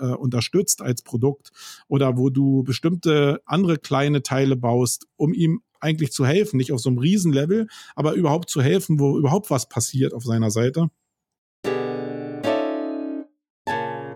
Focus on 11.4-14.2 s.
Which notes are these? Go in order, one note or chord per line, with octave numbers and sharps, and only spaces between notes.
B2 D3 B3 G4 G#4
C#4 D#4 F4 A4 D5 E5
A#2 C#3 G#5 A5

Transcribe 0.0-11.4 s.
äh, unterstützt als Produkt oder wo du bestimmte andere kleine Teile baust, um ihm eigentlich zu helfen, nicht auf so einem Riesenlevel, aber überhaupt zu helfen, wo überhaupt was passiert auf seiner Seite,